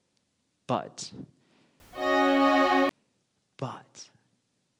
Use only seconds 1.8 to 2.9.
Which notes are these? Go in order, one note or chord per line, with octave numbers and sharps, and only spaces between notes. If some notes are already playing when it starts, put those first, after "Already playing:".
C#4 F#4 D#5
D#5